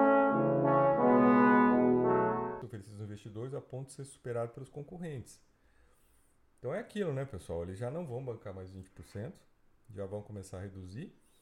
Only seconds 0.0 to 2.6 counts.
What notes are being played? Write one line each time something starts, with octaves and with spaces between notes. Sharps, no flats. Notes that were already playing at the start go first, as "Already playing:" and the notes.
Already playing: A3 C#4
D2 C#3 E3
A3 C#4
C#2 B2 G#3 B3
E2 B2
F#3 A3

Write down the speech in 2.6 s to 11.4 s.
oferecidos aos investidores a ponto de ser superado pelos concorrentes. Então é aquilo, né, pessoal? Eles já não vão bancar mais 20%, já vão começar a reduzir.